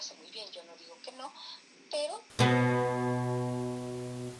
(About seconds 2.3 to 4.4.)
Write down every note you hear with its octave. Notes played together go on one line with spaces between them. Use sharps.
B2 B3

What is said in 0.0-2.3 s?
hace muy bien, yo no digo que no, pero